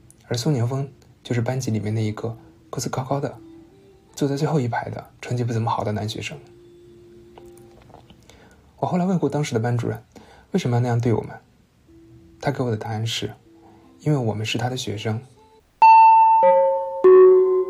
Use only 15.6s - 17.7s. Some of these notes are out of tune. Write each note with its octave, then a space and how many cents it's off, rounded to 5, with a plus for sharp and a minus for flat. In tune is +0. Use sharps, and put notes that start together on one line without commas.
A5 +30
C#5 -45
F#4 +10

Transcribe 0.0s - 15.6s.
而宋宁峰就是班级里面那一个个子高高的、坐在最后一排的、成绩不怎么好的男学生。我后来问过当时的班主任，为什么要那样对我们？他给我的答案是，因为我们是他的学生，